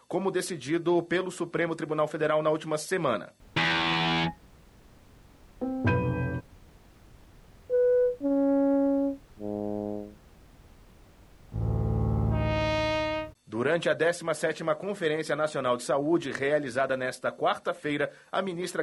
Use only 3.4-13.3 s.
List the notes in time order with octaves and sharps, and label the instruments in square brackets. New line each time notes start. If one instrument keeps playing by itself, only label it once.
[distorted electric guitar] E2
[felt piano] C4
F1 B1 B4 B5 G6 D#7
[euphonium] B4
C#4
G#2
[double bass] A1 D2
[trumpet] D#4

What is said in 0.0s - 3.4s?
como decidido pelo Supremo Tribunal Federal na última semana.